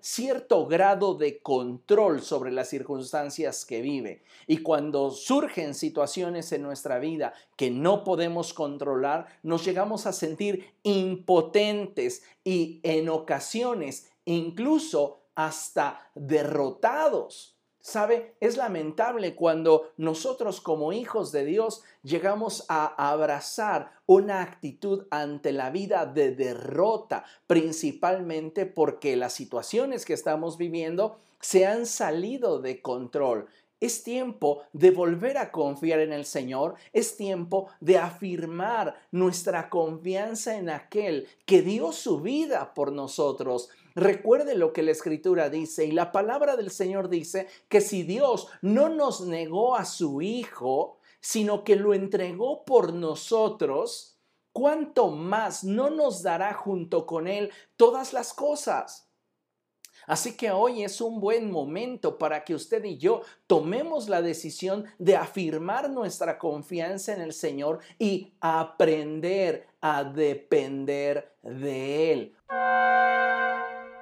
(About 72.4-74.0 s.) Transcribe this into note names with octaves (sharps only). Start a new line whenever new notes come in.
A#3 C5 F#5